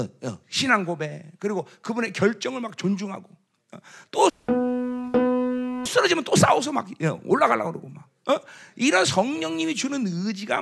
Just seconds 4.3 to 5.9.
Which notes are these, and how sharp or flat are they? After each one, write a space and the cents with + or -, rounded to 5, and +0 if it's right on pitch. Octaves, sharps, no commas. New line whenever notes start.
B3 +10
B3 +25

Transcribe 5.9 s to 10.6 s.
쓰러지면 또 싸워서 막 어, 올라가려고 그러고 막, 어? 이런 성령님이 주는 의지가